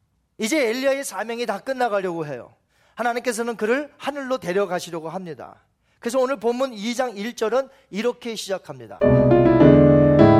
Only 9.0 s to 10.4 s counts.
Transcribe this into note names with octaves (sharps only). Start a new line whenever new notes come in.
C2 B2 G#3 D5
F4
E4
E2 D3 G#3 D4
A2 G#3 E4